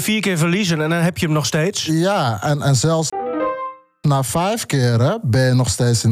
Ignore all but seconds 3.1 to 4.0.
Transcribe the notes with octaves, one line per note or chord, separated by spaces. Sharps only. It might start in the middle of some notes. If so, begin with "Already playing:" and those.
G4
B3
E4
D#4
C5